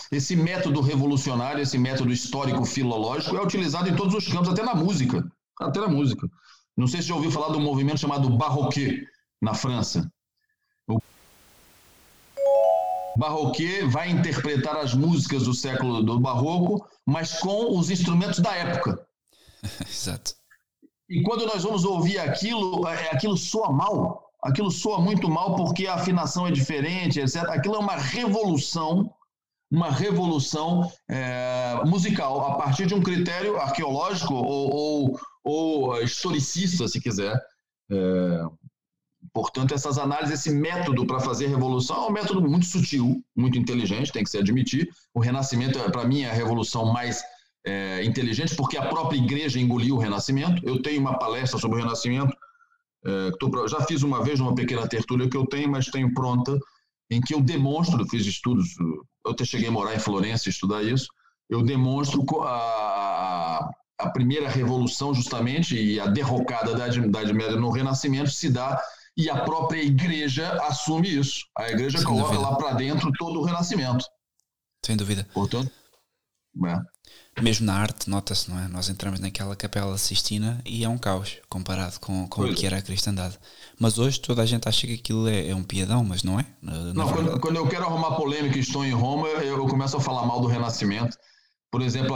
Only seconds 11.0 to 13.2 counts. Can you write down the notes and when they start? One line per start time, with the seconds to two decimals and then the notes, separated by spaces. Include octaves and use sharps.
12.37 C#5
12.46 G#5
12.55 E5
12.64 F#5